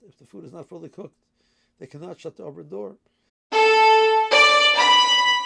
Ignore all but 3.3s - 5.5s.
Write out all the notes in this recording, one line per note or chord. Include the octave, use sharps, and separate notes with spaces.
A4
D5
B5